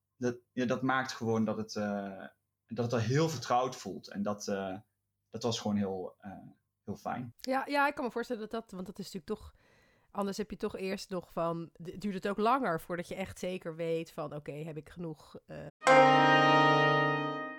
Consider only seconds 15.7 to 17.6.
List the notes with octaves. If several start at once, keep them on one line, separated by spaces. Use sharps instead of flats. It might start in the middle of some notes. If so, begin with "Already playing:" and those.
D3 C4 D#4 A#4 D#5